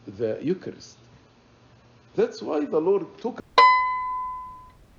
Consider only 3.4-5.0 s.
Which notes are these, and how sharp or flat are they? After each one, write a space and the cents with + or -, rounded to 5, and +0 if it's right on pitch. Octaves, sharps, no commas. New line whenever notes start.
B5 +40